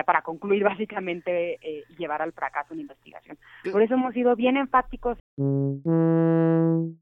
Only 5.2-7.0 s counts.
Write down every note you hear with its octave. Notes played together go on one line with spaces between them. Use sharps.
C#3
E3